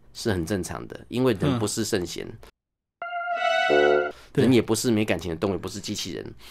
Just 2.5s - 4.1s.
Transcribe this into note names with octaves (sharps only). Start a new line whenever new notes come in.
F5
E5 F#5
D2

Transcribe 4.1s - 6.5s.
人也不是没感情的动物，也不是机器人。